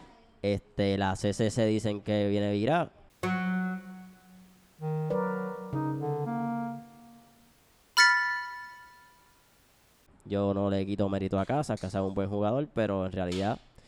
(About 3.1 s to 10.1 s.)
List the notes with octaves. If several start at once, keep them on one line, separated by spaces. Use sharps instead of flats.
F#3
D#3
F#3 A#4 B4 D5
C#3 D#4
D3
A#3
B5 F6 A6 B6 C#7